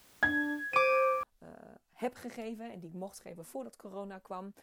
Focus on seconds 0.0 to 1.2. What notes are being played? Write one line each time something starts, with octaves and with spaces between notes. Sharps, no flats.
D4 G#6
C5 D6 D#7